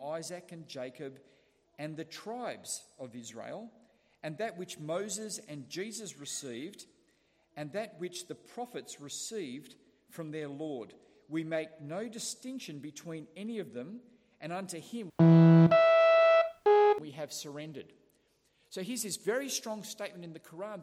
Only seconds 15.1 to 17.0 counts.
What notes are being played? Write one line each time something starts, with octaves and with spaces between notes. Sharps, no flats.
E3
E5
G#4